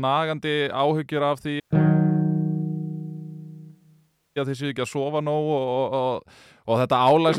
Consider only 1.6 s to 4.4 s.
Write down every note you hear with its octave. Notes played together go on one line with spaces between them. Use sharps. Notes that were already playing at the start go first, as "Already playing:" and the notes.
D#3 F#3